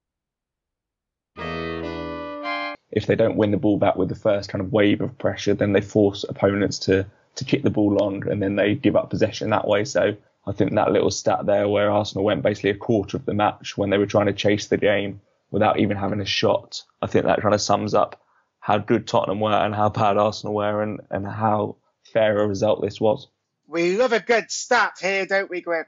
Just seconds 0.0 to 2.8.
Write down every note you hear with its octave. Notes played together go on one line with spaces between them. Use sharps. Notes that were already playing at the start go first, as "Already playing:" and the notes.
E2 A3 A#3 D#5
D4 B4
F5 G5 G#5 C6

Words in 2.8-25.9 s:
If they don't win the ball back with the first kind of wave of pressure, then they force opponents to to kick the ball on and then they give up possession that way. So I think that little stat there where Arsenal went basically a quarter of the match when they were trying to chase the game without even having a shot. I think that kind of sums up how good Tottenham were and how bad Arsenal were and, and how fair a result this was. We love a good stat here, don't we, Greg?